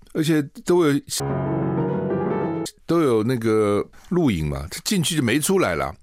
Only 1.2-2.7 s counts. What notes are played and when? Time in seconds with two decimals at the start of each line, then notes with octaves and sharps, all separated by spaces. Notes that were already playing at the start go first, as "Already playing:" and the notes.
Already playing: C#2 C#3
1.30 F#2
1.46 E3 A4
1.62 F#2
1.77 D3 A#4
1.88 B4
1.93 G2
2.10 F3 G4
2.20 G#4
2.26 G2 A4
2.41 E3 A4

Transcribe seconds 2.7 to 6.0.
都有那个录影嘛，他进去就没出来了。